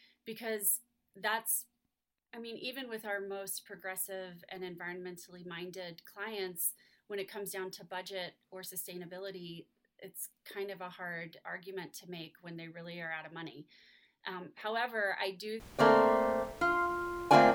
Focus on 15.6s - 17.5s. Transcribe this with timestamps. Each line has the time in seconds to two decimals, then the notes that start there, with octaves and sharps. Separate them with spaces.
15.79 A3 A#3 C4 D5
16.61 F4
17.31 A3 A#3 C4 F4 D5 G#5